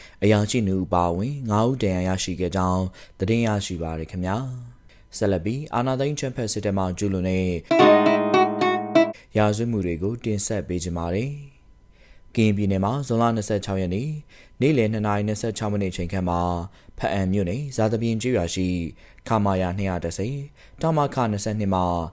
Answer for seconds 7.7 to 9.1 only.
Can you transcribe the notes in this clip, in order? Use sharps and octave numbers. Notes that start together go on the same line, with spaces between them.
E4
A2 G#3 D#4 F#4
E4
F#4
F#4
E4